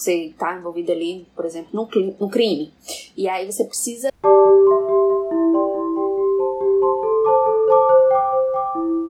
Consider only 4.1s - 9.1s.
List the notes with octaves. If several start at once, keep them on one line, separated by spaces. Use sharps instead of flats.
G4 D5 A5 D6
G4
E5 C6
G4
E5 C6
E4
G4 D5 G5 C6
E4
G4 D5 G5 C6
G4
C5 A5 C6
G4
C5 A5 C6
A4
C5 A5 D6
A4
C5 A5 D6
C5
G5 D6
C5
G5 D6
E4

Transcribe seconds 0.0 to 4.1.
você está envolvido ali, por exemplo, no, crime, e aí você precisa